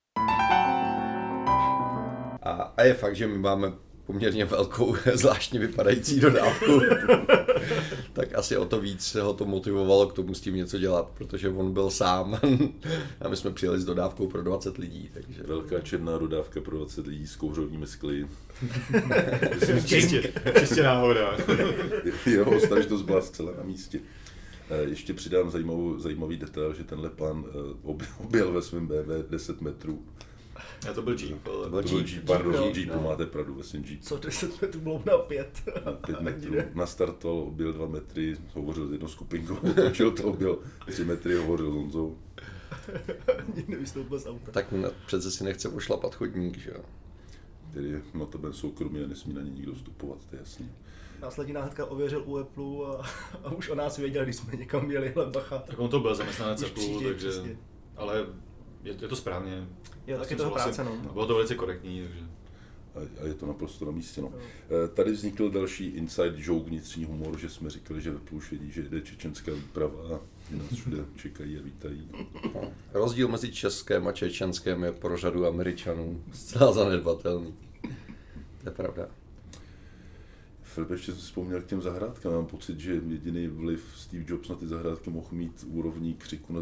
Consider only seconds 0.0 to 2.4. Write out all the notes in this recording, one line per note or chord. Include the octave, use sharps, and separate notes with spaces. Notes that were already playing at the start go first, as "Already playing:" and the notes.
A2 B5
A2 A5
G5
F#3 F#5 A5
C4
A2
A2
F#3
C4
C2 G5 B5
C2
B2
A3